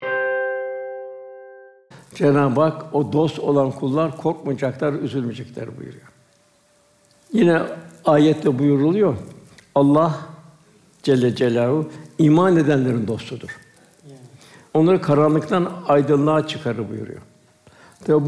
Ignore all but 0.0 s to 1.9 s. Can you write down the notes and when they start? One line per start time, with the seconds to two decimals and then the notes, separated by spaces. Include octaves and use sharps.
0.02 G4 C5